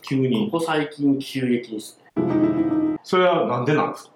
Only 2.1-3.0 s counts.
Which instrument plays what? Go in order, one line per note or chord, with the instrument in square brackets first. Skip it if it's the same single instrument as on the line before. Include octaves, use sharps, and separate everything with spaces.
[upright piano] C3 F3 G#3 E4
D#4
E4
E4
D#4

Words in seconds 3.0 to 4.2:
それはなんでなんですか？